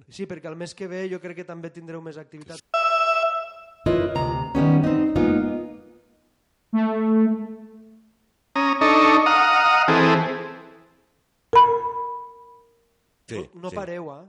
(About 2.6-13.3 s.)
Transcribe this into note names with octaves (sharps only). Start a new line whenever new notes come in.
E5
E4 F4 A#4 B4 C#5 D#5
D2 C3 A#5
D#3 G3 B3 C#4
C4 D#4
G#3 A#3 B3 D#4 F4
A3
C#4 A#5 D#6
D4 D#4 A4 D#5 C#6
D#5 F5 F#5 A#5 D#6
E3 C4 G#4 A4
A#4 B5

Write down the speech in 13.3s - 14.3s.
Sí, no no sí. pareu, eh?